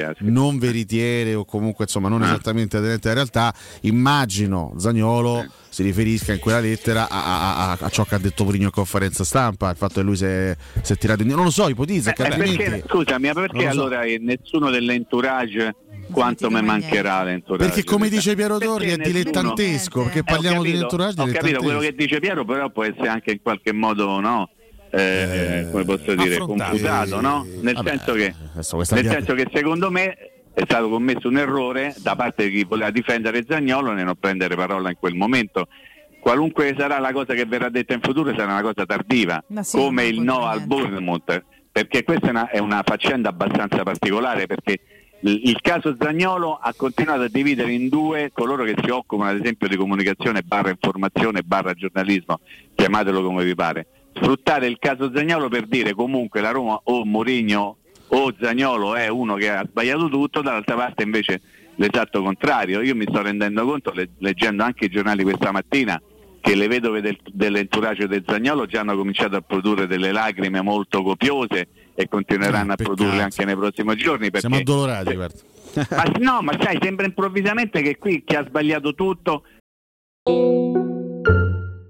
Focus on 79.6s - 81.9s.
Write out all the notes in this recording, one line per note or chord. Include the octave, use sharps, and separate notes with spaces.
F3 B3
F#4
F#2 A4 F6